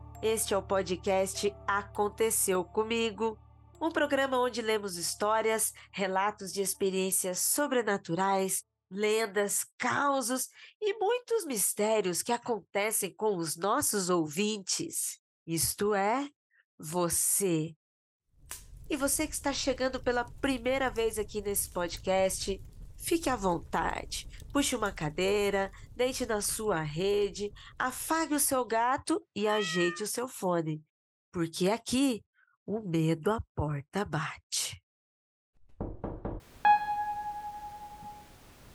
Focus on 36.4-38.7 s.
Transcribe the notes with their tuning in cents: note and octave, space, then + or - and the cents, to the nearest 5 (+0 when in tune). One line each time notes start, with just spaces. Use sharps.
G#5 +5